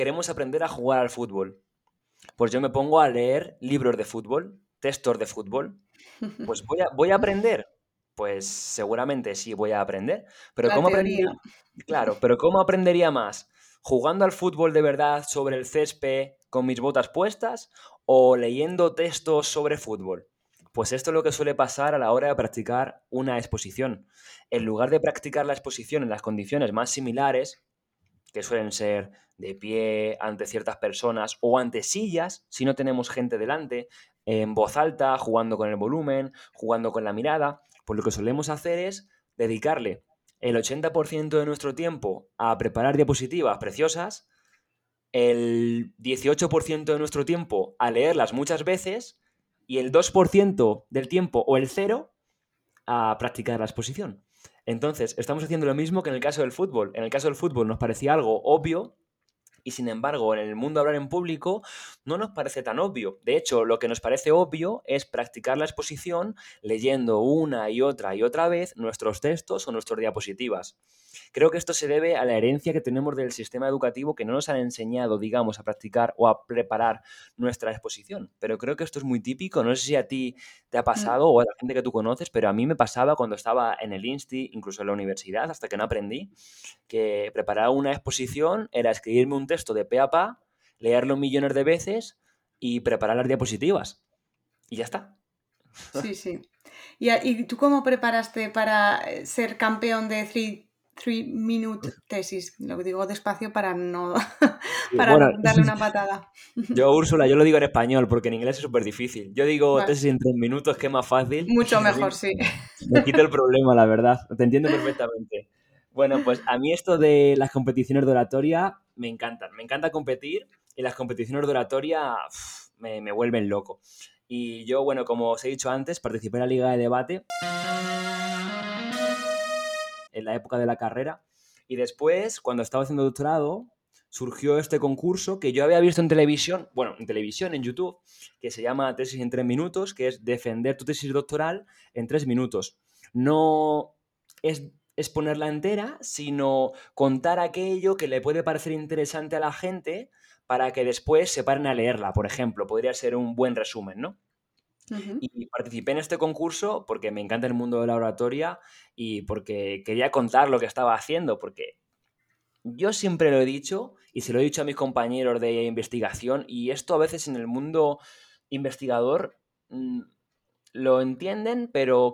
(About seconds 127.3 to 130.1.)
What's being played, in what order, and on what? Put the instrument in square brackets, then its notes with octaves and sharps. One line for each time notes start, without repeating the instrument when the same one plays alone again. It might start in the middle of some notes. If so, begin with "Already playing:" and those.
Already playing: [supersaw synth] F5
[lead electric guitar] F3
F#3
G#3
G#3
A#3
[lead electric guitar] B3 [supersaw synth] D#5